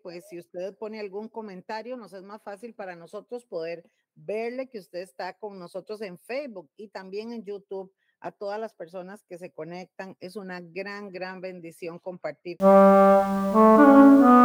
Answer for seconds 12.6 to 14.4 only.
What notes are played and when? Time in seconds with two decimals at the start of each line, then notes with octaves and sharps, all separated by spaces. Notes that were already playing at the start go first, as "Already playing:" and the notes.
12.61 G3
13.54 A3
13.78 D4
13.84 C#4
14.15 B3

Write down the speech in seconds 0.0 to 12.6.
pues si usted pone algún comentario, nos es más fácil para nosotros poder verle que usted está con nosotros en Facebook y también en YouTube. A todas las personas que se conectan, es una gran, gran bendición compartir